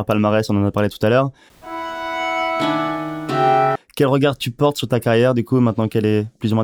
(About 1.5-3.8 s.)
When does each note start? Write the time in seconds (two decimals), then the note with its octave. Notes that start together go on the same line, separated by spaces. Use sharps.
1.65 E4 F#5
2.60 D#3 D4 G#5
3.29 C#3 F#4 G4 E5 G5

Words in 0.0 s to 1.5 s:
palmarès. On en a parlé tout à l'heure.